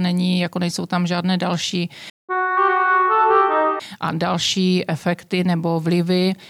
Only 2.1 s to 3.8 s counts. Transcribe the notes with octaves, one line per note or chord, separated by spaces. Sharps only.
F#4
G4
F#4
A4
G4
D#4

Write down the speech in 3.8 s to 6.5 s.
a další efekty nebo vlivy,